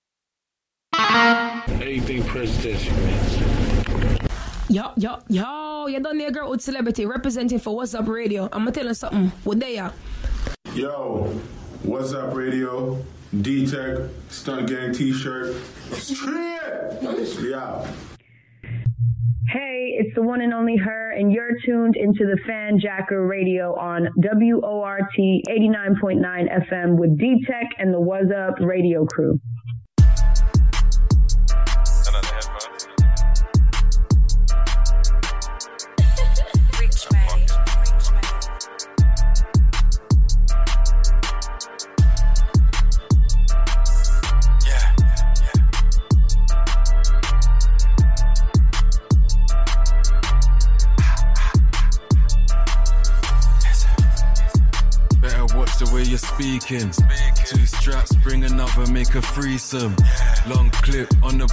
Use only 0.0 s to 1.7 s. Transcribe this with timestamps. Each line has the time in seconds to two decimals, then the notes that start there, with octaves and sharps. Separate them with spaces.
0.93 E4
0.99 A3
1.04 G#4
1.09 A3
1.14 A#3